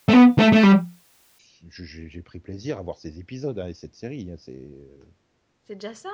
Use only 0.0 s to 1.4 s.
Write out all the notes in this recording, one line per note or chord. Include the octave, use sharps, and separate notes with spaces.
A3
B3
A3
A3
G3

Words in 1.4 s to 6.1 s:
j'ai pris plaisir à voir ces épisodes hein, et cette série. hein, c'est C'est déjà ça.